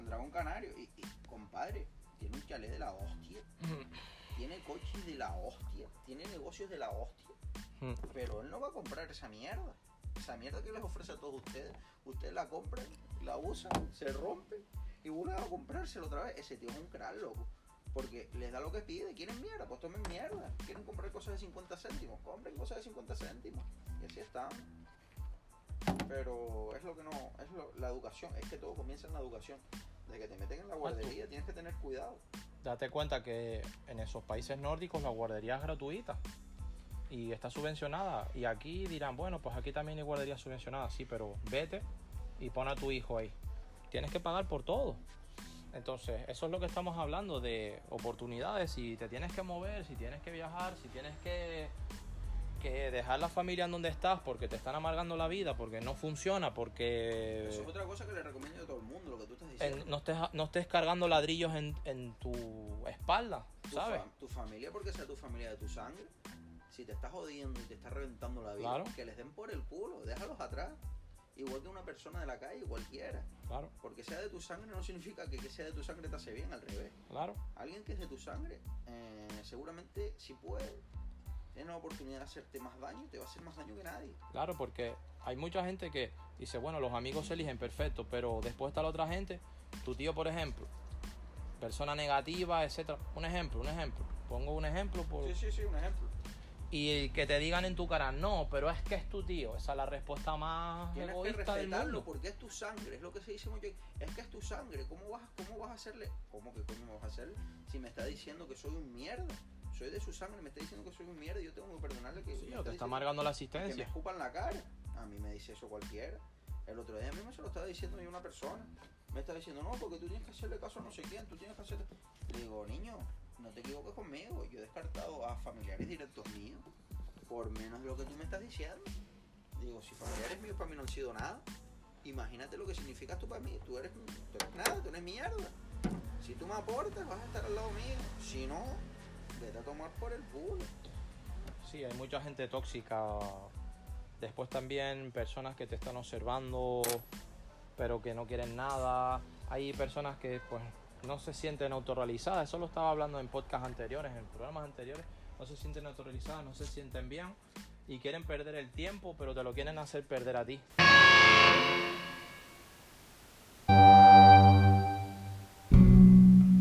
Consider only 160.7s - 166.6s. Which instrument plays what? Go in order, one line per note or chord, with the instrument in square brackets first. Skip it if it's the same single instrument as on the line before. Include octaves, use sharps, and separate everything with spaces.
[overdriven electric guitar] F2 C#5
[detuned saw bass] G2 [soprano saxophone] G5
[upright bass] B2 F#3